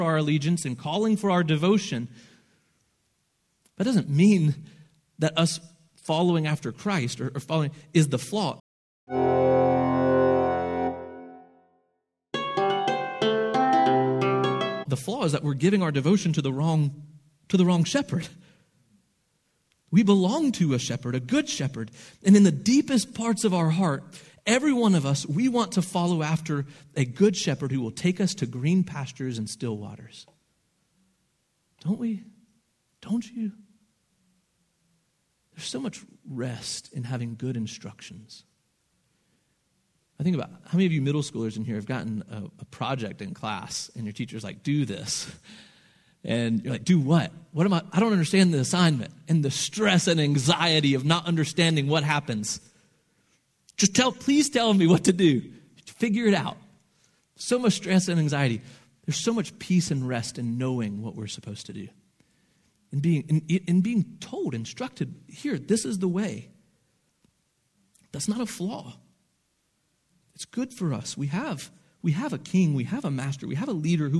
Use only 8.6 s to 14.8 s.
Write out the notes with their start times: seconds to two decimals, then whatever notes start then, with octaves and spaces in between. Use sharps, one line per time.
9.10 F2 C3 C4 F#5
12.34 C#5
12.57 G3
12.70 F#5
12.88 C5
13.22 A3
13.54 C4
13.73 E4
13.86 C3
14.21 G3
14.44 C#5
14.61 E5